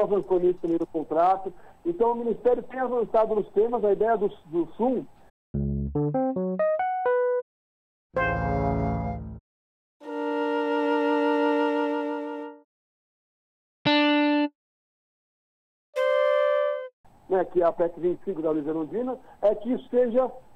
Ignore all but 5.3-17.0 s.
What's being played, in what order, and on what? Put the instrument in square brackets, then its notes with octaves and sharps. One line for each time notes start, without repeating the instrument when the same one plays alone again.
[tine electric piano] C#2
D3
C4
F#3
D#5
F#5
B4
[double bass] A1 D2 [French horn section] C#3 E3 [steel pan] C5 [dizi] F5
[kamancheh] D4 A#4
[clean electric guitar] D4
[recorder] C5 [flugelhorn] D5